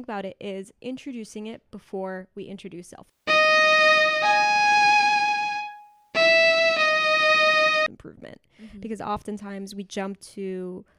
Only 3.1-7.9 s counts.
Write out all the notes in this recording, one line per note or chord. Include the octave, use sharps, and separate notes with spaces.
D#5
G#5
E5
D#5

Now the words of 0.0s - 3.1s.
about it, is introducing it before we introduce self